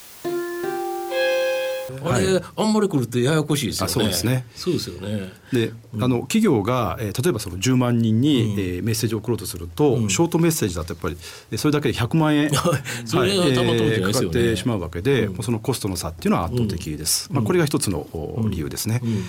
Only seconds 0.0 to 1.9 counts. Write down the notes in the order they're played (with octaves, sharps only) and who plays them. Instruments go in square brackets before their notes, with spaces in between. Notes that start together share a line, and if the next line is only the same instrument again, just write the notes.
[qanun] F4
G4
[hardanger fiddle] C5 G#5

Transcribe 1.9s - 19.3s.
あれ、あんまり来るとややこしいですよね。そうですね。そうですよね。で、あの企業が、えー、例えばその10万人に、えー、メッセージを送ろうとすると、ショートメッセージだとやっぱり それだけで100万円、それがたまったかかってしまうわけで、そのコストの差っていうのは圧倒的です。まあこれが一つの理由ですね。